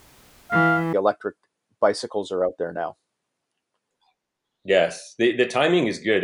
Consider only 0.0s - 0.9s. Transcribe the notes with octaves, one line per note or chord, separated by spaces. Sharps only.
E3 F5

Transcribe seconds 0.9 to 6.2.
electric bicycles are out there now. Yes, the, the timing is good.